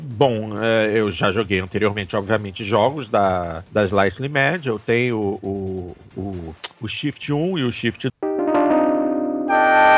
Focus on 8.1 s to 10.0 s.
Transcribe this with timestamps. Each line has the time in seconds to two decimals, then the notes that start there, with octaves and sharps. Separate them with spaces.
8.23 D#4 G4
8.39 D4 F4
8.48 D#4
8.54 D4 F4
8.70 C4 D#4
9.50 D4 A4 D#5 G5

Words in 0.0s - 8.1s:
bom, é, eu já joguei anteriormente, obviamente, jogos da, da Slightly Mad. Eu tenho o, o, o Shift 1 e o Shift